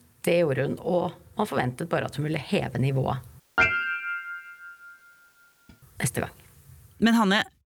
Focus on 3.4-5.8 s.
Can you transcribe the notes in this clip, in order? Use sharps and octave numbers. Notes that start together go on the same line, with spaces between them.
F6 G6 C7 D7 E7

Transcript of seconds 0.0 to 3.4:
det gjorde hun. Og man forventet bare at hun ville heve nivået